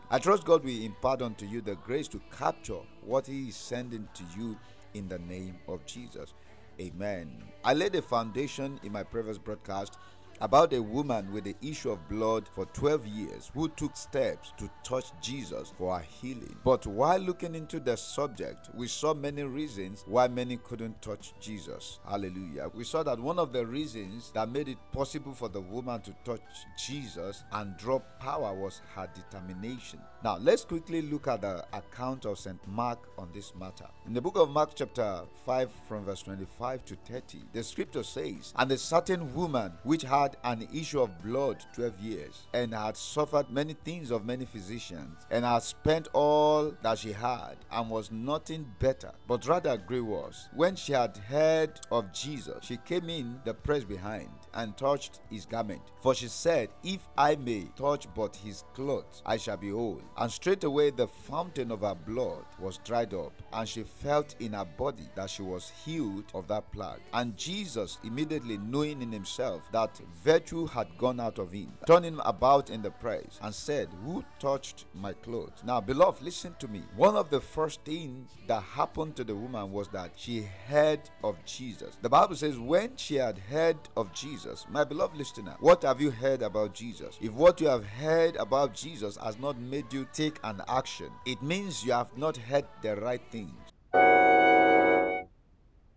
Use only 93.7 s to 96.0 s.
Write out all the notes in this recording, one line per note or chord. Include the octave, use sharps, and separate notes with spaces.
C2 F#2 E4 F#5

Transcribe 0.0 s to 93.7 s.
I trust God will impart unto you the grace to capture what He is sending to you in the name of Jesus. Amen. I laid a foundation in my previous broadcast about a woman with the issue of blood for 12 years who took steps to touch Jesus for her healing. But while looking into the subject, we saw many reasons why many couldn't touch Jesus. Hallelujah. We saw that one of the reasons that made it possible for the woman to touch Jesus and draw power was her determination. Now, let's quickly look at the account of St. Mark on this matter. In the book of Mark, chapter 5, from verse 25 to 30, the scripture says, And a certain woman which had had an issue of blood 12 years and had suffered many things of many physicians and had spent all that she had and was nothing better but rather grew worse. When she had heard of Jesus, she came in the press behind and touched his garment. For she said, If I may touch but his clothes, I shall be whole. And straightway the fountain of her blood was dried up, and she felt in her body that she was healed of that plague. And Jesus, immediately knowing in himself that virtue had gone out of him, turning about in the press, and said, Who touched my clothes? Now, beloved, listen to me. One of the first things that happened to the woman was that she heard of Jesus. The Bible says, When she had heard of Jesus, my beloved listener, what have you heard about Jesus? If what you have heard about Jesus has not made you take an action, it means you have not heard the right things.